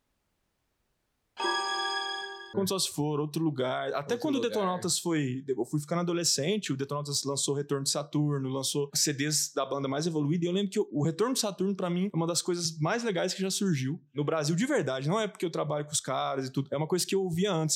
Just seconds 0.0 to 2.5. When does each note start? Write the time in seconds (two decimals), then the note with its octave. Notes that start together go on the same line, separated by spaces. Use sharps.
1.40 F4 G4 A#5 G#6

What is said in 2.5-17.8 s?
Quando o sol se for, outro lugar. Até outro quando lugar. o Detonautas foi. Eu fui ficando adolescente, o Detonautas lançou Retorno de Saturno, lançou CDs da banda mais evoluída. E eu lembro que o Retorno de Saturno, para mim, é uma das coisas mais legais que já surgiu no Brasil de verdade. Não é porque eu trabalho com os caras e tudo. É uma coisa que eu ouvia antes.